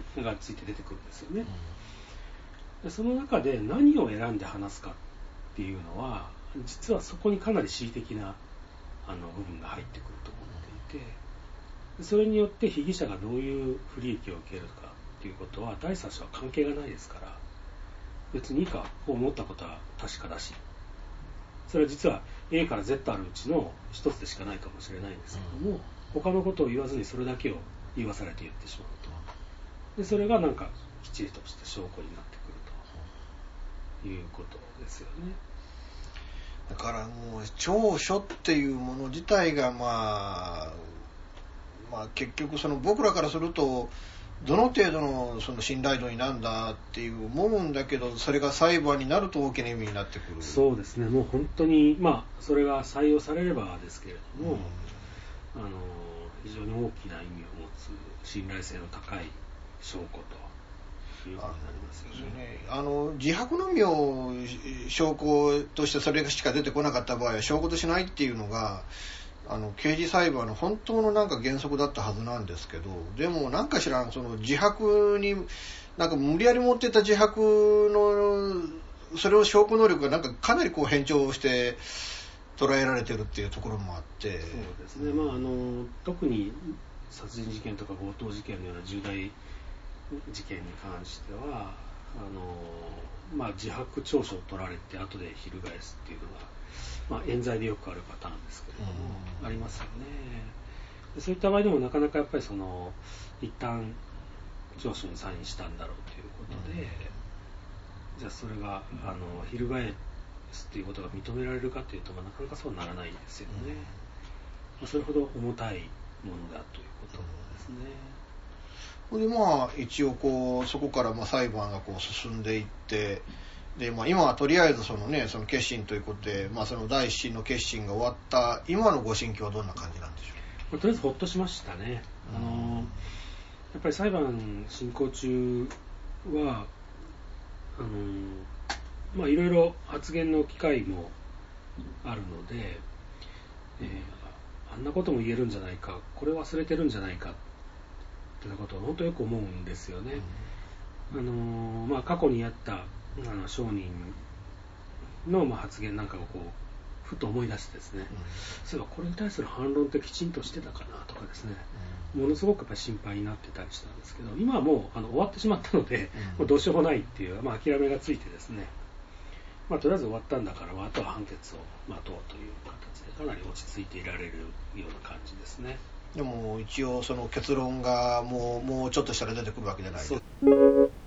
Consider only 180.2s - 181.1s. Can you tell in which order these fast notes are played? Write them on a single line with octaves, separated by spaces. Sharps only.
C#4 G#4 C#5 B4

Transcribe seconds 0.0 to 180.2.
がついて出てくるんですよね、でその中で何を選んで話すかっていうのは実はそこにかなり恣意的なあの部分が入ってくると思っていてそれによって被疑者がどういう不利益を受けるかっていうことは第三者は関係がないですから別にいいかこう思ったことは確かだし それは実は A から Z あるうちの一つでしかないかもしれないんですけども、他のことを言わずにそれだけを言わされて言ってしまうと。でそれがなんかきっちりとした証拠になってくると。いうことですよね。だからもう長所っていうもの自体がまあまあ結局その僕らからするとどの程度のその信頼度になんだっていう思うんだけどそれが裁判になると大きな意味になってくる。そうですね。もう本当にまあそれが採用されればですけれども、あの非常に大きな意味を持つ信頼性の高い証拠ということになりますよね。あの自白のみを証拠としてそれしか出てこなかった場合は証拠としないっていうのがあの刑事裁判の本当のなんか原則だったはずなんですけどでもなんかしらその自白になんか無理やり持ってた自白のそれを証拠能力がなんかかなりこう変調して捉えられてるっていうところもあって。そうですね、まあ、あの特に殺人事件とか強盗事件のような重大事件に関してはあの、まあ、自白調書を取られて後で翻すっていうのが、まあ、冤罪でよくあるパターンですけれども、ありますよね。でそういった場合でもなかなかやっぱりその一旦調書にサインしたんだろうということで、じゃあそれがあの翻すっていうことが認められるかというと、まあ、なかなかそうならないんですよね、まあ、それほど重たいものだということですね。でまあ一応こうそこからまあ裁判がこう進んでいってで、まあ、今はとりあえずそのねその決心ということで、まあ、その第一審の決心が終わった今のご心境はどんな感じなんでしょう、まあ、とりあえずほっとしましたね、あのやっぱり裁判進行中はあのまあいろいろ発言の機会もあるので、えー、あんなことも言えるんじゃないかこれ忘れてるんじゃないかってなことは本当よく思うんですよね。あのまあ、過去にあったあの商人の、まあ、発言なんかをこうふと思い出してですね、うん、そういえばこれに対する反論ってきちんとしてたかなとかですね、うん、ものすごくやっぱり心配になってたりしたんですけど今はもうあの終わってしまったので、うん、もうどうしようもないっていう、まあ、諦めがついてですね、まあ、とりあえず終わったんだから、まあ、あとは判決を待とうという形でかなり落ち着いていられるような感じですね。でも一応その結論がもうもうちょっとしたら出てくるわけじゃないですか。